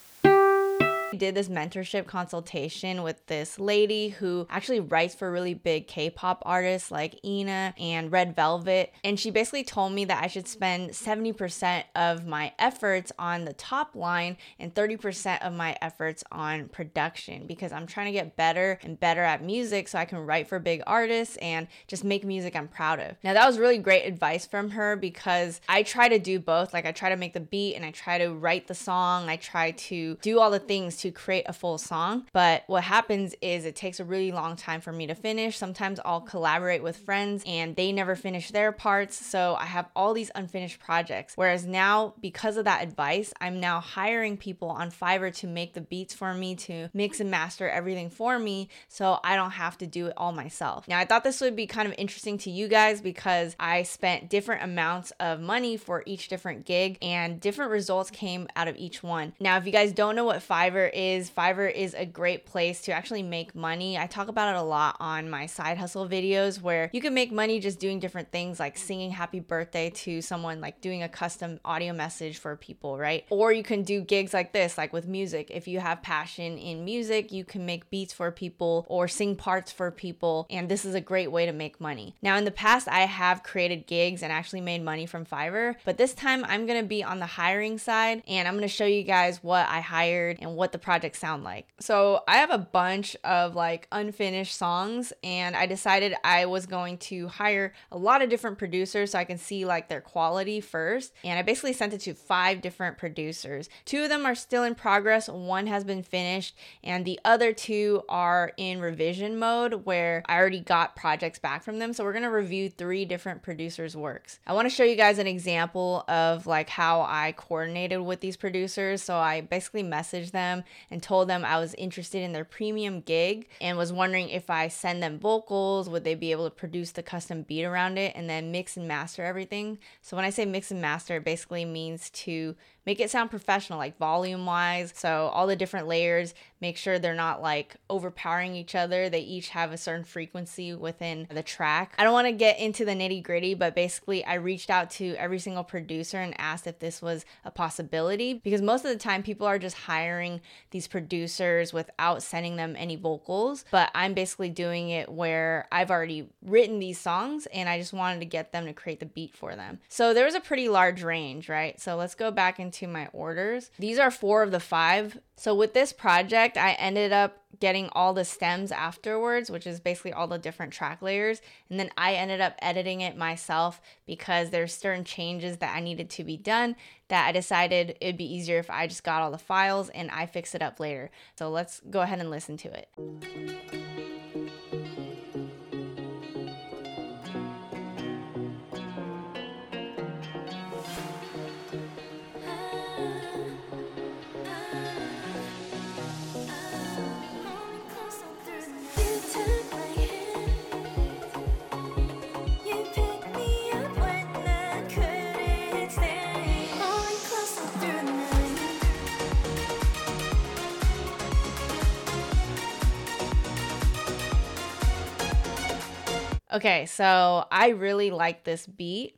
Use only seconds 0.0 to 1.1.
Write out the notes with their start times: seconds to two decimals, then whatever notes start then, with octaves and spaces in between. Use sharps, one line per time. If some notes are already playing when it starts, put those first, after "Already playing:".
0.24 G4
0.80 E5